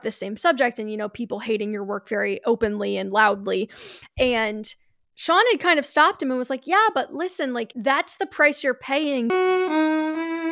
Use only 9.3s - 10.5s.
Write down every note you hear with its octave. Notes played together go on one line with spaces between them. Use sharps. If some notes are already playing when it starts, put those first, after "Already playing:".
Already playing: F#4
D#4
E4